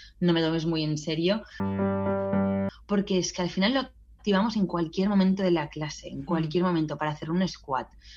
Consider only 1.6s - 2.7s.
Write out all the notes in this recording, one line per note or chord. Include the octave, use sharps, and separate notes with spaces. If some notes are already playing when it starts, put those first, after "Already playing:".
Already playing: G2
G3
G3
G2